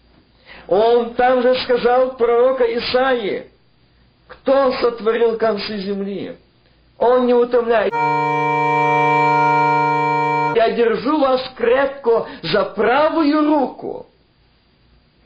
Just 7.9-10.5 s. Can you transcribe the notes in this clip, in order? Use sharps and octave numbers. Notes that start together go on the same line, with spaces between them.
D3 A#4